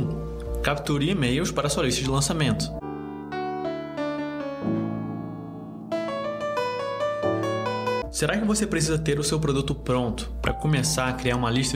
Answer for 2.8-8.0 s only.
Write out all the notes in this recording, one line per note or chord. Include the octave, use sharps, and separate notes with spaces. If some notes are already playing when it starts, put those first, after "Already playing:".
Already playing: D2 D3 G4
F#4
E4
D4
D4
C#4
B1 A2 E3
E4
C#5
D5
D5
B4
C#5
D5
A2 F#3 A3 E4 D5
C#5
B4
B4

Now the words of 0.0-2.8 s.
Um, capture e-mails para sua lista de lançamento.